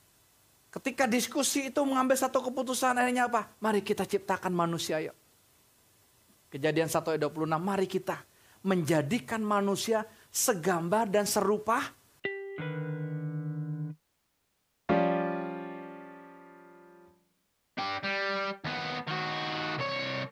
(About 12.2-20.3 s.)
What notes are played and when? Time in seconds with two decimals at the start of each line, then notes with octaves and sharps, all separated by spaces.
12.25 G4
12.58 D3 D#3 A#4 B4
14.89 F3 G3 C#4 F4 D5
17.78 D4 G5
18.03 G3
18.65 D#2 B3
19.07 D#3 F#4
19.78 C2 C#5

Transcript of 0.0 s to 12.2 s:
Ketika diskusi itu mengambil satu keputusan akhirnya apa? Mari kita ciptakan manusia yuk. Kejadian 1 ayat 26, mari kita menjadikan manusia segambar dan serupa